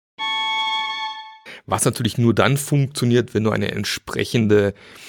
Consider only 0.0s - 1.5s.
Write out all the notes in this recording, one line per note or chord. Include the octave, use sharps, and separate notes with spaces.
A5 C#6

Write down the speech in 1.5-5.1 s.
Was natürlich nur dann funktioniert, wenn du eine entsprechende